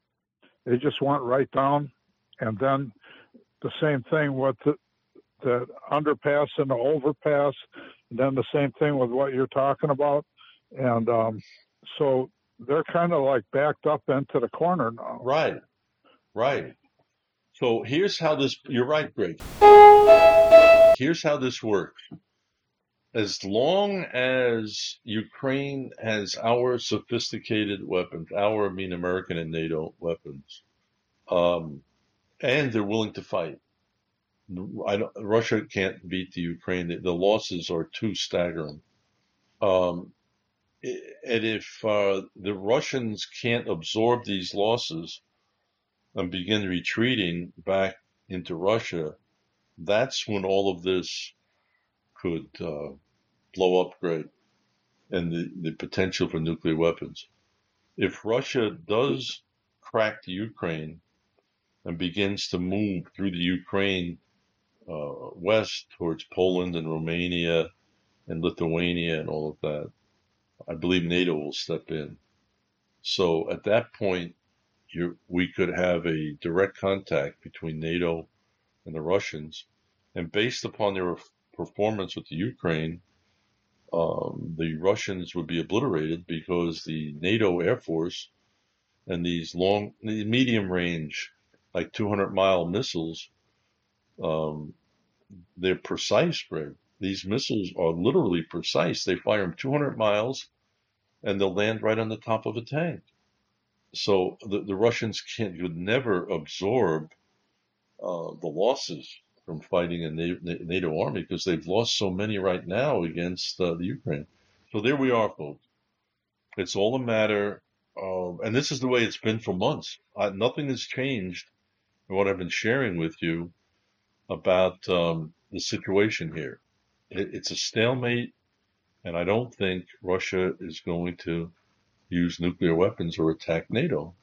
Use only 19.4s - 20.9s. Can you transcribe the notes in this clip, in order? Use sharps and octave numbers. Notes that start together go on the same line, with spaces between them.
G#4
E5
E5